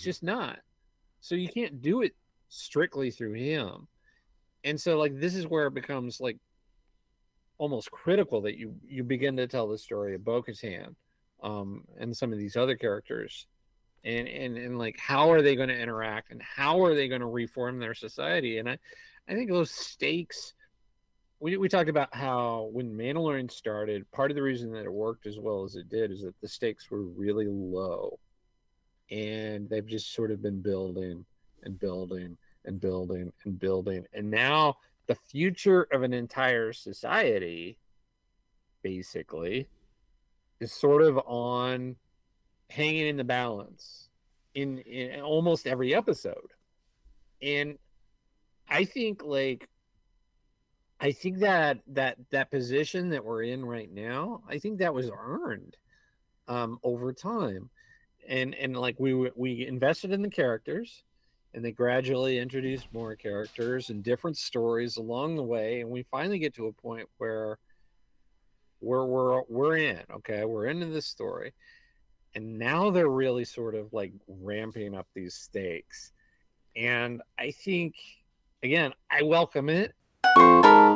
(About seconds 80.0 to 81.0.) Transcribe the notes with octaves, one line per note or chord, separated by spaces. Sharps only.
F#5
F2 C5 C#6
G#2 A4 A#4 B5